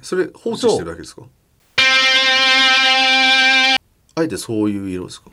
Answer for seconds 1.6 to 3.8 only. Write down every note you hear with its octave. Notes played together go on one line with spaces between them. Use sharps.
C4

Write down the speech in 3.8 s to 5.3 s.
あえてそういう色ですか？